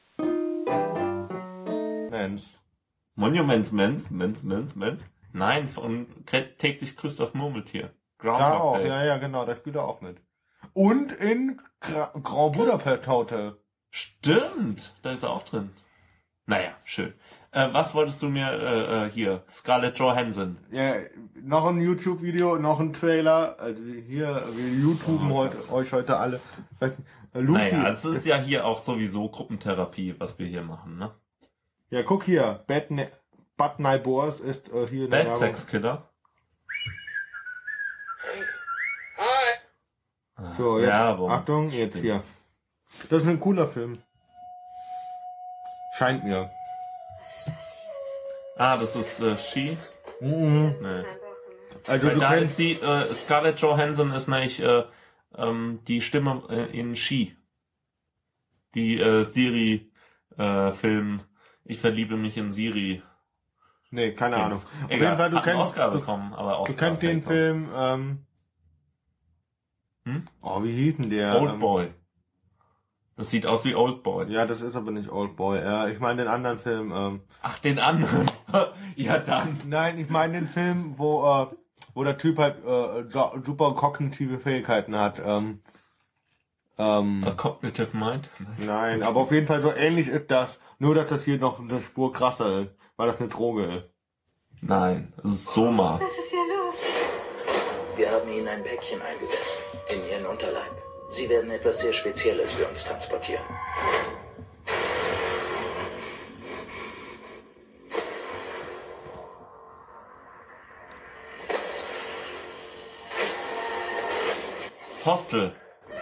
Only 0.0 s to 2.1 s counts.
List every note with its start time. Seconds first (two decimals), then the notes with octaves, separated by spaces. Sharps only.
0.19 D#4 F4
0.67 E3 G3 D4 G4 G#4 B4
0.95 G2 G3 D4 F4 D5 A5
1.30 F#3
1.66 A3 D#4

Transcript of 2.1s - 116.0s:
Mans. Monuments Mens, Mens, Mens, Mens. Nein, von täglich grüßt das Murmeltier. Da Groundhog auch, Day. ja, ja, genau, da spielt er auch mit. Und in Gra Grand Budapest Hotel. Stimmt, da ist er auch drin. Naja, schön. Äh, was wolltest du mir äh, äh, hier? Scarlett Johansson. Ja, noch ein YouTube-Video, noch ein Trailer. Also hier, wir YouTuben Oh heute, euch heute alle. Äh, Luffy. Naja, es ist ja hier auch sowieso Gruppentherapie, was wir hier machen, ne? Ja, guck hier. Bad, ne Bad Neighbors ist äh, hier in der Bad. Sex Killer. So, jetzt, Werbung. Achtung, jetzt hier. Das ist ein cooler Film. Scheint mir. Ah, das ist äh, She. Mhm. Nee. Also Weil du da kennst, ist die, äh, Scarlett Johansson ist nämlich äh, ähm, die Stimme äh, in She. Die äh, Siri-Film Ich verliebe mich in Siri. nee, keine Ahnung. Auf Auf jeden Fall, du kennst, Oscar du, bekommen, aber du Oscar kennst ist den. Film, ähm, Hm? oh, wie hieß denn der? Old Ähm, Boy. Das sieht aus wie Old Boy. Ja, das ist aber nicht Old Boy. Ja, ich meine den anderen Film, ähm, Ach, den anderen. ja, dann. Nein, ich meine den Film, wo, äh, wo der Typ halt äh, super kognitive Fähigkeiten hat. Ähm, ähm, A Cognitive Mind. nein, aber auf jeden Fall so ähnlich ist das. Nur, dass das hier noch eine Spur krasser ist, weil das eine Droge ist. Nein, das ist Soma. Was ist hier los? Wir haben Ihnen ein Päckchen eingesetzt. In Ihren Unterleib. Sie werden etwas sehr Spezielles für uns transportieren. Hostel.